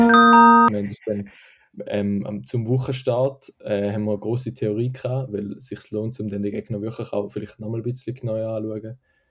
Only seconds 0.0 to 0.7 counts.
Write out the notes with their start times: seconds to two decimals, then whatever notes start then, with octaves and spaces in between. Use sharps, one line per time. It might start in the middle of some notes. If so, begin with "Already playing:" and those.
Already playing: A#3
0.09 D#6 G6
0.33 A#5